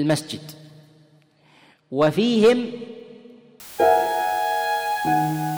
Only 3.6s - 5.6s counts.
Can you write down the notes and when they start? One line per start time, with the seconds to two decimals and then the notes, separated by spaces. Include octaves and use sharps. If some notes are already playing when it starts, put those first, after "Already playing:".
3.80 A#4 E5 F#5 G#5
5.05 D#3 F#5